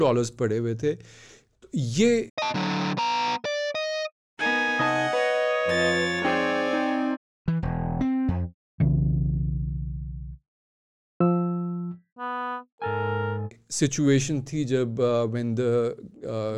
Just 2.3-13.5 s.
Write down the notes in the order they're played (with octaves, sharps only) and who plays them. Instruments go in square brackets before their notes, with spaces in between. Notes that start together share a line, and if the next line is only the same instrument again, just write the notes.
[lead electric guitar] D#5 A5
D3 F#3
B3 A#5
D5
D#5
[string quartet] B3 D#4 A#4 [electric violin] G#5
[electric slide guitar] C3 D#4 A5 [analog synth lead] D#5 [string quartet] F#5
[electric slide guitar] B4 [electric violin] C#5
[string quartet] F2 F3 A6
[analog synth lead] C4 [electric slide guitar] D#4 G#4 C5 [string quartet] D5 G#5
[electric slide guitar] D#4
[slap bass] E3
E1
C4
F2
[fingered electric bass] B1 C#3 E3
[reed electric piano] F3 E6
[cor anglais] B3
[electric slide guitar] G#2 A4 G#5 [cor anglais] A#4